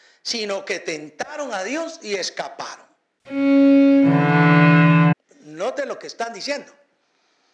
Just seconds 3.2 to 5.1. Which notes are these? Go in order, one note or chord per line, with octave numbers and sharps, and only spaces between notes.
C#4
D3 E3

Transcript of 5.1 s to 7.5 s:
Note lo que están diciendo.